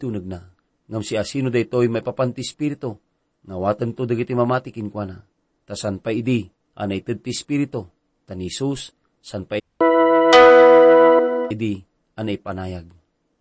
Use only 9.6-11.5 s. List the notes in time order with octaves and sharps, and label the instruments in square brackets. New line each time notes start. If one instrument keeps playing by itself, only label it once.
[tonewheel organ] E4 B4
[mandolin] B3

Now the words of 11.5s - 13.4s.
idi, anay panayag.